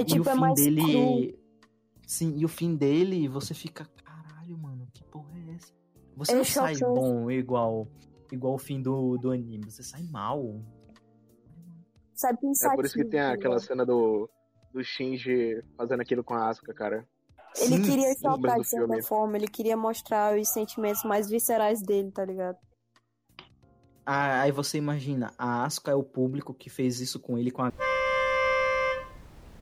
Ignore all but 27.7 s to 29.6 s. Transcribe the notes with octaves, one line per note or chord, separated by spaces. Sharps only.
C5 D5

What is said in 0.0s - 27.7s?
É e tipo, o é fim mais dele. Sim, e o fim dele, você fica. Caralho, mano, que porra é essa? Você É não sai chocante. bom igual, igual o fim do, do anime, você sai mal. Sabe É pensar por isso que tem aquela cena do, do Shinji fazendo aquilo com a Asuka, cara. Ele Sim, queria do de certa forma, ele queria mostrar os sentimentos mais viscerais dele, tá ligado? Aí você imagina, a Asuka é o público que fez isso com ele com a